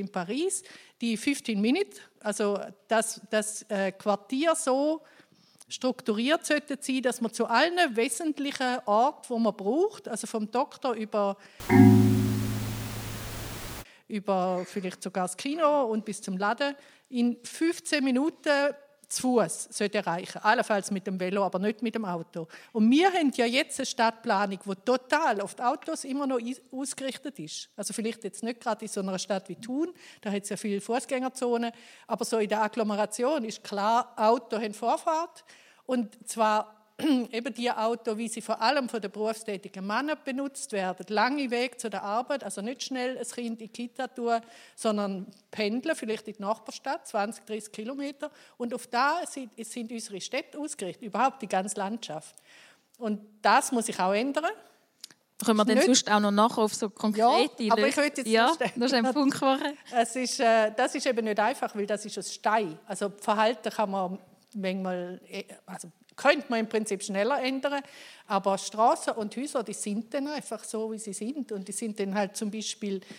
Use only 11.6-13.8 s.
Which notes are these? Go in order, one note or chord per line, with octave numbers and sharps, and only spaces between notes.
A2 G#3 A#3 C4 C#4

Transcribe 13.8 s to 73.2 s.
über vielleicht sogar das Kino und bis zum Laden, in 15 Minuten zu Fuß erreichen. Allenfalls mit dem Velo, aber nicht mit dem Auto. Und wir haben ja jetzt eine Stadtplanung, die total auf die Autos immer noch ausgerichtet ist. Also vielleicht jetzt nicht gerade in so einer Stadt wie Thun, da hat es ja viele Fußgängerzonen, aber so in der Agglomeration ist klar, Auto haben Vorfahrt und zwar eben die Autos, wie sie vor allem von den berufstätigen Männern benutzt werden. Lange Weg zu der Arbeit, also nicht schnell ein Kind in die Kita tun, sondern pendeln, vielleicht in die Nachbarstadt, 20, 30 Kilometer. Und auf da sind, sind unsere Städte ausgerichtet, überhaupt die ganze Landschaft. Und das muss sich auch ändern. Können wir dann nicht. sonst auch noch nachher auf so konkrete ja, aber ich würde jetzt ja, das ist ein Punkt machen. Es ist, äh, das ist eben nicht einfach, weil das ist ein Stein. Also Verhalten kann man manchmal, äh, also könnte man im Prinzip schneller ändern, aber Straßen und Häuser, die sind dann einfach so, wie sie sind und die sind dann halt zum Beispiel